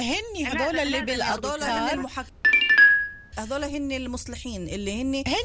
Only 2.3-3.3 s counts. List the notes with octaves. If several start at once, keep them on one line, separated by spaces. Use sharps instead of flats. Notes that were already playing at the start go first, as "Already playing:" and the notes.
A6
D7
F7
A6
G#6